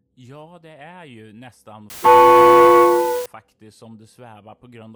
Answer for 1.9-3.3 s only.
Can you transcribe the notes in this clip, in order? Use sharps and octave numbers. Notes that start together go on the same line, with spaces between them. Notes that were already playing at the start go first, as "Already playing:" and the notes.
F4 B4 A5 C#6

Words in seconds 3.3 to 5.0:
faktiskt som du svävar på grund